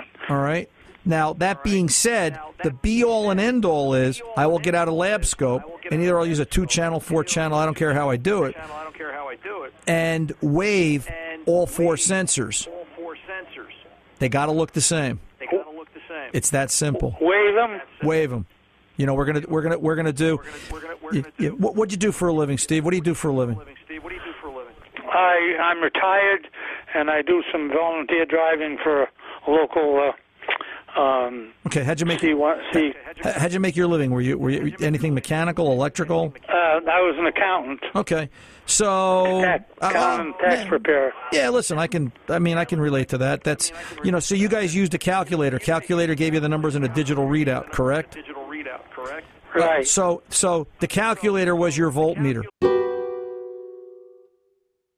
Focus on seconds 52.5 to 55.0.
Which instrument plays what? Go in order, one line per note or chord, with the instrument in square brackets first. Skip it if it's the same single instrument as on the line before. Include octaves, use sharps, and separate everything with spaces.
[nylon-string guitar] F#4 G4 B4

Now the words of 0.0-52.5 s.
All right. Now that being said, the be all and end all is I will get out a lab scope and either I'll use a two channel, four channel, I don't care how I do it, Channel, I don't care how I do it. and wave all four sensors. All four sensors. They got to look the same. They gotta look the same. It's that simple. Wave them. Wave them. You know, we're gonna we're gonna we're gonna do. We're gonna, we're Yeah, gonna yeah. do What what'd you do for a living, Steve? What do you do for a living? living. Steve, what do you do for a living? I I'm retired, and I do some volunteer driving for a local. Uh, um, Okay, how'd you make see what see. how'd you make your living? Were you were you anything mechanical, electrical? Uh, I was an accountant, Okay, so tax, uh, tax yeah. preparer. Yeah, listen, I can. I mean, I can relate to that. That's you know. So you guys used a calculator. Calculator gave you the numbers in a digital readout, correct? Digital readout, correct? Right. So so the calculator was your voltmeter.